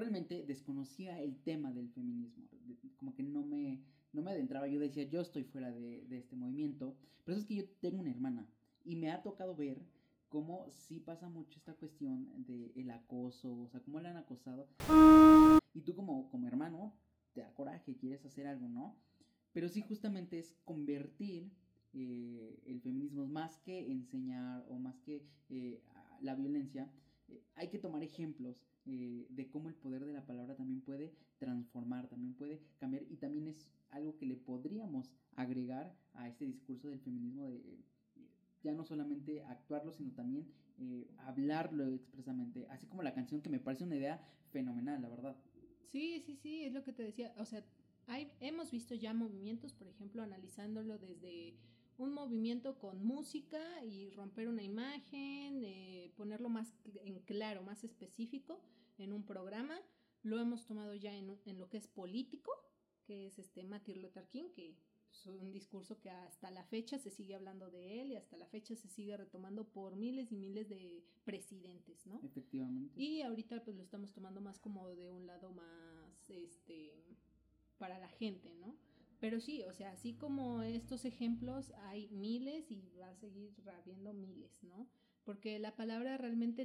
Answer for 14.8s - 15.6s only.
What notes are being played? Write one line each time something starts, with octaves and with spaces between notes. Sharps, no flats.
D#4